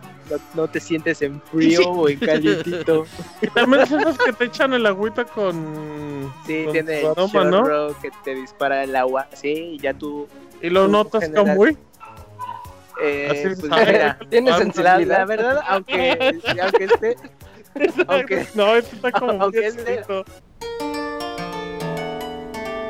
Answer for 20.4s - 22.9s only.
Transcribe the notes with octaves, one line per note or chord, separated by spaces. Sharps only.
A#4
D4
D5
F4
F3
A4
E2
F#5
B5
A3
G4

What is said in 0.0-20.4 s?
no, no te sientes en frío o en calientito. Y también son los que te echan el agüita con... Sí, con tiene el aroma, que te dispara el agua, sí, y ya tú... Y lo Tú notas generas- Kamui. Eh, Así pues, mira, Tiene La, sensibilidad. la verdad, aunque, aunque esté, aunque No, este está como Aunque este- acidito.